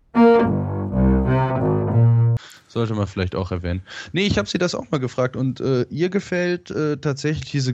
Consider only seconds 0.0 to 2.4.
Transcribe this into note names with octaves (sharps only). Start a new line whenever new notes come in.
A#3
G1
C2
C3
G#1
A#2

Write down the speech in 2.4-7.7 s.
Sollte man vielleicht auch erwähnen. Nee, ich habe sie das auch mal gefragt und äh, ihr gefällt äh, tatsächlich diese